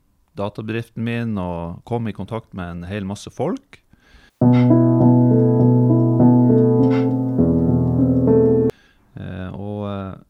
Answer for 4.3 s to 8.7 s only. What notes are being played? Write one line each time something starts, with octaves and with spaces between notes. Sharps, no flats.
B2
E4
B2
A3
B2
E4
B2
A3
C4
A3
E2
B2
C4
A3